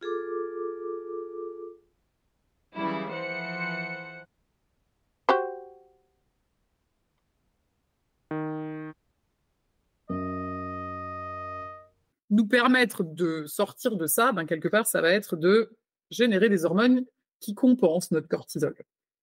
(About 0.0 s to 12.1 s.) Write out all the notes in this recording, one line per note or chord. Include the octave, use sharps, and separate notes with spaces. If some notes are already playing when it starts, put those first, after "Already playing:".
F4 G#4 A4 D6
C#3 E3 F#3 G3 E4
E3 F3 C5 F#5 C#7
F#4 G4 C5
D#3
F#2 D#5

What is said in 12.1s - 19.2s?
nous permettre de sortir de ça, ben quelque part, ça va être de générer des hormones qui compensent notre cortisol,